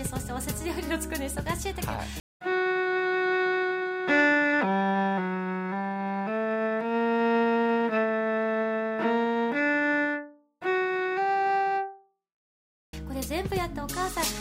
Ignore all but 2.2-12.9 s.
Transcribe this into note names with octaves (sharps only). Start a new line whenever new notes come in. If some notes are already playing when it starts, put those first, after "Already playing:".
F#4
D4
G3
F#3
G3
A3
A#3
A3
A#3
D4
F#4
G4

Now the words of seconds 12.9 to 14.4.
これ全部やってお母さん